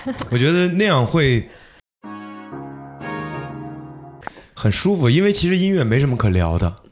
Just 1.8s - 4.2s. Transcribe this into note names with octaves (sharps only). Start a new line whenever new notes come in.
G#2 C#4 F#4 C#5
C#2 C#3
D#2 D#3 G#3 D#4 A#4 C#5
D#2 D#3
C#2 C#3
D#2 D#3